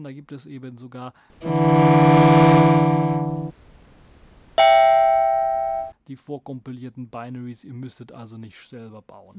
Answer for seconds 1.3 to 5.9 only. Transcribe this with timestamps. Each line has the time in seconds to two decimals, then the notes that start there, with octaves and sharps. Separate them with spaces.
1.46 D3 E3
4.58 E5 G5